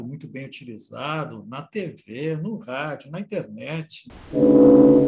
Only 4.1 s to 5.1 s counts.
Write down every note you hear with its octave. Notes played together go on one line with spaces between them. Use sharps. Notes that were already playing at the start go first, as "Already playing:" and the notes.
D2 C#3 D#4 B4